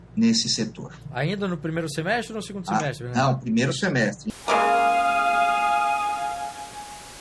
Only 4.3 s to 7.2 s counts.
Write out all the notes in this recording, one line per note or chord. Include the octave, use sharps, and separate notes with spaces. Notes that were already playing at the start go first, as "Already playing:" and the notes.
C#3 G#3 A#3 F5 G#5 D#6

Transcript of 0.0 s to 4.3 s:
nesse setor. Ainda no primeiro semestre ou no segundo ah, semestre? Né? Não, primeiro semestre.